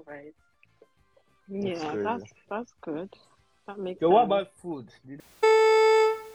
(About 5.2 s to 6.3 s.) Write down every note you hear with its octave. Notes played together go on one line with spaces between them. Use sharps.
A4